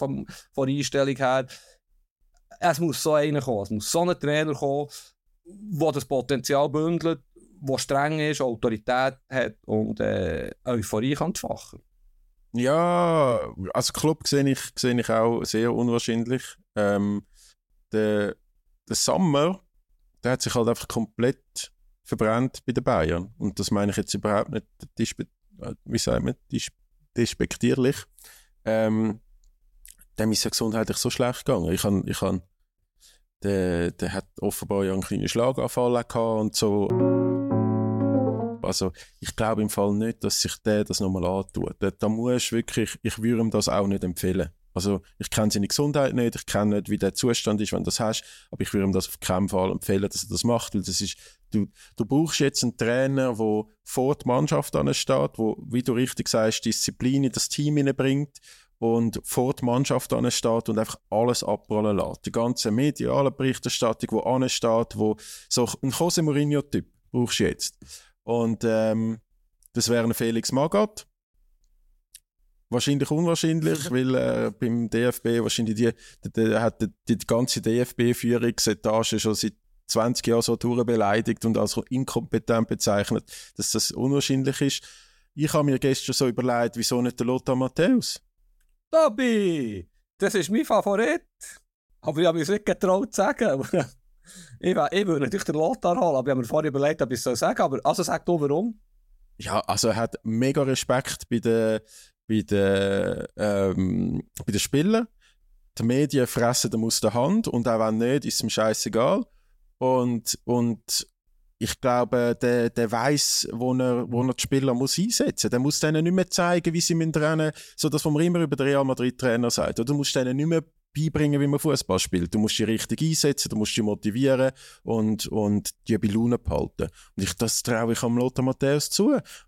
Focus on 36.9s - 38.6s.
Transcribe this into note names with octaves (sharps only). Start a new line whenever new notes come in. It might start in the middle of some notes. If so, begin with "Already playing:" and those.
Already playing: A#2 F#3
C#4
A2 F#3
C#4
C4
A3
A#3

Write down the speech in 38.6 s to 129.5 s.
Also, ich glaube im Fall nicht, dass sich der das nochmal antut. Da, da muss wirklich, ich würde ihm das auch nicht empfehlen. Also, ich kenne seine Gesundheit nicht, ich kenne nicht, wie der Zustand ist, wenn du das hast, aber ich würde ihm das auf keinen Fall empfehlen, dass er das macht, weil das ist, du, du brauchst jetzt einen Trainer, der vor die Mannschaft ansteht, wo, wie du richtig sagst, Disziplin in das Team hineinbringt, und vor die Mannschaft ansteht und einfach alles abrollen lässt. Die ganze mediale Berichterstattung, wo ansteht, wo so ein Jose Mourinho-Typ brauchst du jetzt. Und ähm, das wäre ein Felix Magath. Wahrscheinlich unwahrscheinlich, weil äh, beim DFB wahrscheinlich die, die, die hat die, die ganze DFB-Führungsetage schon seit 20 Jahren so durchbeleidigt und als inkompetent bezeichnet, dass das unwahrscheinlich ist. Ich habe mir gestern so überlegt, wieso nicht der Lothar Matthäus? Tobi, das ist mein Favorit. Aber ich habe mich nicht getraut zu sagen. ich, ich würde natürlich den Lothar holen, aber ich habe mir vorher überlegt, ob ich es so sagen Aber also sag du warum. Ja, also er hat mega Respekt bei den, bei den, ähm, bei den Spielern. Die Medien fressen ihm aus der Hand und auch wenn nicht, ist ihm scheißegal. Und, und ich glaube, der, der weiß, wo er, wo er die Spieler muss einsetzen. Der muss denen nicht mehr zeigen, wie sie mit rennen, so dass man immer über den Real Madrid Trainer sagt. Oder du musst denen nicht mehr beibringen, wie man Fußball spielt. Du musst sie richtig einsetzen, du musst sie motivieren und, und die bei Laune behalten. Und ich, das traue ich am Lothar Matthäus zu.